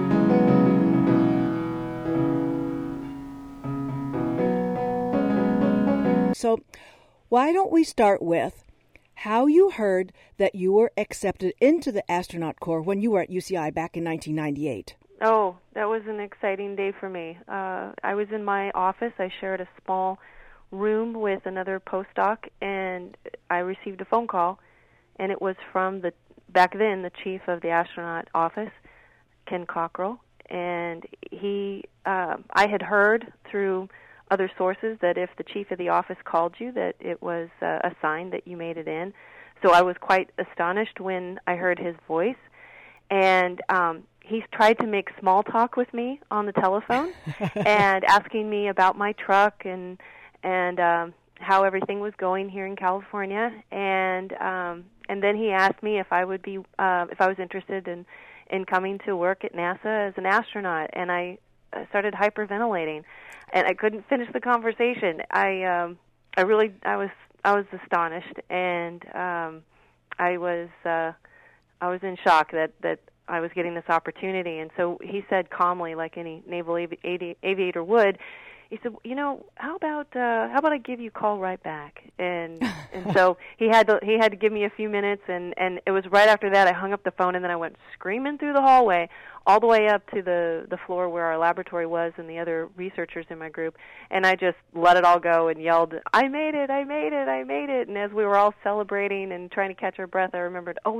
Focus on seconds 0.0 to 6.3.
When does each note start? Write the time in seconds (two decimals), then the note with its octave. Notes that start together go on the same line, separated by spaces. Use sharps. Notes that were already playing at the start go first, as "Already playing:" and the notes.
Already playing: C#3 F#3
0.11 E3 G#3
0.29 F#3 B3
0.47 C#3 F#3
0.66 F#3
0.80 E3
0.93 C#3
1.07 B2 E3
2.05 E3
2.15 C#3
3.64 C#3
3.89 C#3
4.13 B2 E3
4.38 F#3 B3
4.75 F#3 B3
5.13 G#3 C#4
5.30 G#3
5.36 F#3 B3
5.61 G#3 C#4
5.87 G#3 C#4
6.05 F#3 B3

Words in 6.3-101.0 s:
So, why don't we start with how you heard that you were accepted into the astronaut corps when you were at UCI back in 1998? Oh, that was an exciting day for me. Uh, I was in my office. I shared a small room with another postdoc, and I received a phone call, and it was from the back then the chief of the astronaut office, Ken Cockrell, and he. Uh, I had heard through other sources that if the chief of the office called you, that it was uh, a sign that you made it in. So I was quite astonished when I heard his voice, and um, he's tried to make small talk with me on the telephone and asking me about my truck and and um how everything was going here in California and um and then he asked me if I would be uh if I was interested in in coming to work at NASA as an astronaut and I started hyperventilating and I couldn't finish the conversation. I um I really I was I was astonished and um I was uh I was in shock that that I was getting this opportunity. And so he said calmly, like any naval avi- aviator would, he said, "You know, how about uh, how about I give you a call right back?" And and so he had to he had to give me a few minutes, and and it was right after that I hung up the phone, and then I went screaming through the hallway all the way up to the the floor where our laboratory was and the other researchers in my group and I just let it all go and yelled I made it I made it I made it. And as we were all celebrating and trying to catch our breath I remembered oh